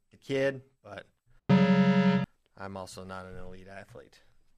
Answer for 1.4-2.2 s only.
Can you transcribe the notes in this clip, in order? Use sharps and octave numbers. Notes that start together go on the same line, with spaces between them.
C#3 F#3 G3